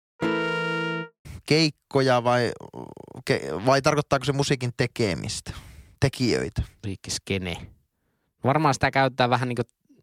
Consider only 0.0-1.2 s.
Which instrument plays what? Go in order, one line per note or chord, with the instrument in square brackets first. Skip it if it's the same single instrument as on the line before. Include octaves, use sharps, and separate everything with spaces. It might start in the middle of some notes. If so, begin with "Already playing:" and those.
[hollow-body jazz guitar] E3 A3 E4 [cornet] A#4